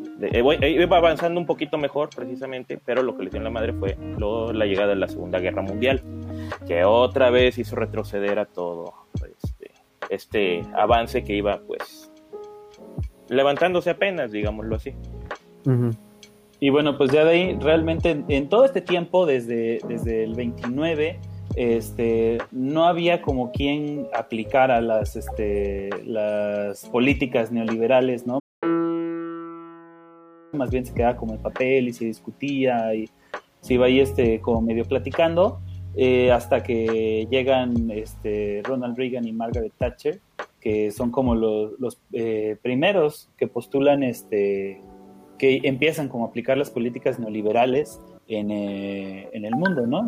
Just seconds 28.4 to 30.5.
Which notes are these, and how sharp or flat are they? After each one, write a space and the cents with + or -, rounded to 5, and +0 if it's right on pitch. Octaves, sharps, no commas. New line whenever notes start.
E3 +20